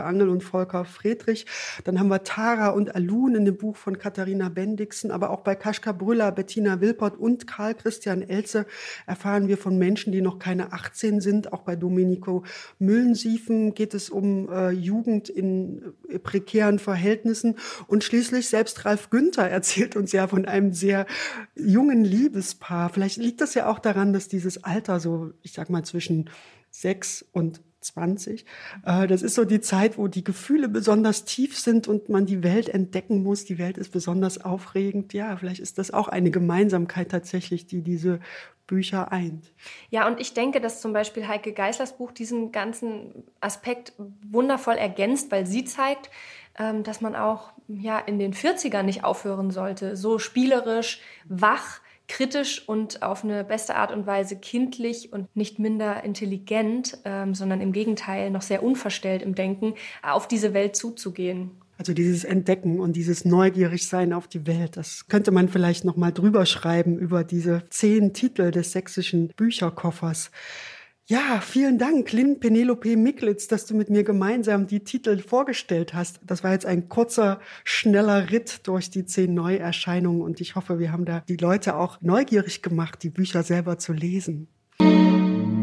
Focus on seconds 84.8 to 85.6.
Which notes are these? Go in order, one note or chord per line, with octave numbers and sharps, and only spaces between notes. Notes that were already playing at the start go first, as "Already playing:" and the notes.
Already playing: F#3 A3 D#4
A2